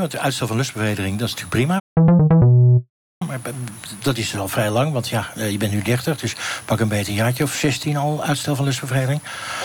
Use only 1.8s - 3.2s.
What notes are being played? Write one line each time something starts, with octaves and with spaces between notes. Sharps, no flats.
E3
F3
D#3
E3
B2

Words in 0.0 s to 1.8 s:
Want de uitstel van lustbevrediging, dat is natuurlijk prima.